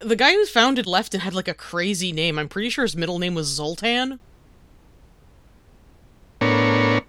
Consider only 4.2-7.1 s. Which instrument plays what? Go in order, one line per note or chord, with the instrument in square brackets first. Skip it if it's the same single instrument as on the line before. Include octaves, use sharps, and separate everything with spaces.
[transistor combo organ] A2 B3 D4 A#4 C#5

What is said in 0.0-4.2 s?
The guy who founded Lefton had like a crazy name. I'm pretty sure his middle name was Zoltan.